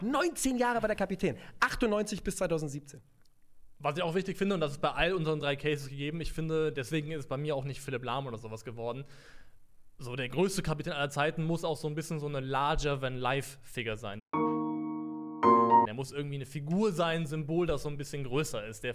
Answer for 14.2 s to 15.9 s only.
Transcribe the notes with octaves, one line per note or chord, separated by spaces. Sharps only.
D#3 A#3 C#6
A#2 F#3 A#3 C6
A#5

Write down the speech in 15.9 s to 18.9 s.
Der muss irgendwie eine Figur sein, ein Symbol, das so ein bisschen größer ist, der